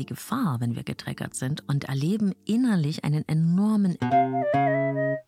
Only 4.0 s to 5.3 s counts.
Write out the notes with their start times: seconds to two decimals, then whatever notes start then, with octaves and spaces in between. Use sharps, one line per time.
4.02 B2
4.11 C3 F5
4.33 F5
4.42 D5
4.53 C#3 F5
4.67 D#5
4.74 E5
4.95 D#5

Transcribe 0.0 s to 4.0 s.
die Gefahr, wenn wir getriggert sind und erleben innerlich einen enormen